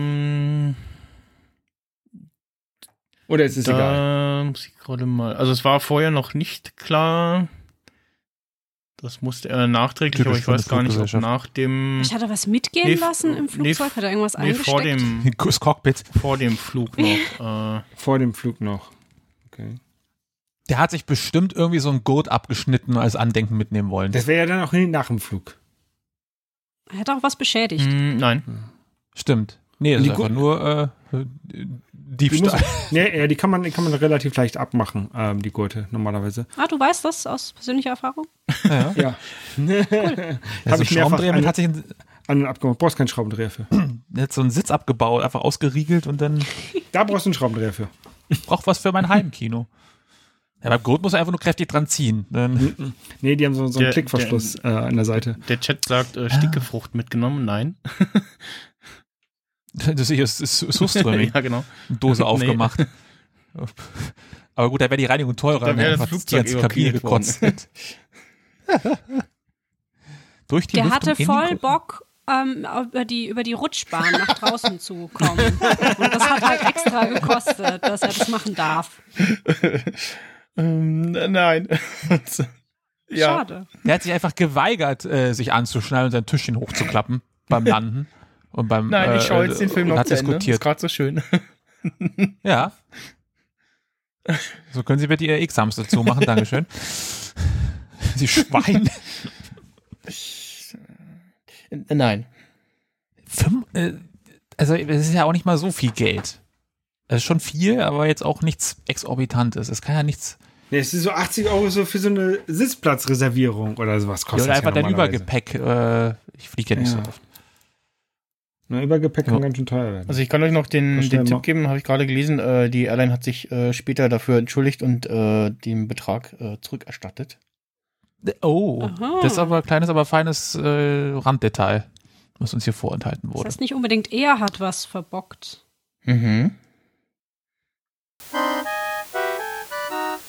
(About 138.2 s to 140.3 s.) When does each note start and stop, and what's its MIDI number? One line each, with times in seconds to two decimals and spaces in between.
138.34 138.60 60
138.34 138.60 62
138.34 138.60 63
138.34 138.60 83
138.34 138.60 84
138.34 138.60 91
138.65 139.00 75
138.65 139.00 80
139.14 139.37 66
139.14 139.37 67
139.14 139.37 71
139.14 139.37 76
139.14 139.37 78
139.38 139.61 69
139.38 139.61 79
139.38 139.61 80
139.71 139.87 74
139.71 139.87 83
139.71 139.87 90
139.90 140.14 63
139.90 140.14 66
139.90 140.14 82
139.90 140.14 88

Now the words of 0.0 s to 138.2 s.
Ähm, oder ist es egal? da muss ich gerade mal. Also es war vorher noch nicht klar. Das musste er nachträglich, Typisch aber ich weiß gar nicht, ob nach dem Hat er was mitgehen Nee, lassen im nee, Flugzeug? Hat er irgendwas nee, eingesteckt? vor dem Das Cockpit. vor dem Flug noch. Äh, Vor dem Flug noch. Okay. Der hat sich bestimmt irgendwie so ein Gurt abgeschnitten und als Andenken mitnehmen wollen. Das wäre ja dann auch nach dem Flug. Er hat auch was beschädigt. mh, nein. Stimmt. Nee, das ist einfach nur äh, Die, muss, Diebstahl. nee, ja, die kann man, die kann man relativ leicht abmachen, ähm, die Gurte, normalerweise. Ah, du weißt das aus persönlicher Erfahrung? Ja. Ja. Ja, Hab so ich Schraubendreher eine- hat sich ein, An den abgemacht. Brauchst keinen Schraubendreher für. der hat so einen Sitz abgebaut, einfach ausgeriegelt und dann Da brauchst du einen Schraubendreher für. braucht was für mein Heimkino. Ja, beim Gurt muss er einfach nur kräftig dran ziehen. Dann, Nee, die haben so, so einen Der- Klickverschluss äh, an der Seite. Der Chat sagt, äh, Stickefrucht mitgenommen. Nein. das ist, Suströmming. ja, genau. Dose Nee. aufgemacht. Aber gut, da wäre die Reinigung teurer, Da wenn wäre er das einfach die ganze Kabine gekotzt hätte. Durch die Der Luft hatte voll. Bock, ähm, über, die, über die Rutschbahn nach draußen zu kommen. Und das hat halt extra gekostet, dass er das machen darf. Ähm, nein. ja. Schade. Der hat sich einfach geweigert, äh, sich anzuschnallen und sein Tischchen hochzuklappen beim Landen. Und beim, Nein, ich schaue äh, jetzt den Film noch zu Ende. Ist diskutiert. gerade so schön. Ja. So können Sie bitte Ihr X-Hamster zumachen, Dankeschön. Sie Schwein. Äh, Nein. Fünf, äh, also, es ist ja auch nicht mal so viel Geld. Es ist schon viel, aber jetzt auch nichts Exorbitantes. Es kann ja nichts. Nee, es ist so 80 Euro so für so eine Sitzplatzreservierung oder sowas Ja, kostet oder das einfach ja dein. Übergepäck. Äh, ich fliege ja nicht Ja. so oft. Ne, Übergepäck kann Ja. ganz schön teuer werden. Also ich kann euch noch den, den. Tipp geben, habe ich gerade gelesen. Äh, die Airline hat sich äh, später dafür entschuldigt und äh, den Betrag äh, zurückerstattet. Oh, Aha. das ist aber ein kleines, aber feines äh, Randdetail, was uns hier vorenthalten Das wurde. heißt nicht unbedingt er hat was verbockt. Mhm.